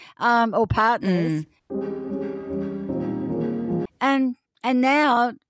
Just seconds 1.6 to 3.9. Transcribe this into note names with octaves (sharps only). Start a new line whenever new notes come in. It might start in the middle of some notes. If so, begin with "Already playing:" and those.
G#3 C4 G4
G#3 C#4 G4
G3 C#4 G4
A#2 G3 C4 D#4
D#3 A#3 C#4 F4 G#4
F3 G#3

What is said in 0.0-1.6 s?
um, or partners.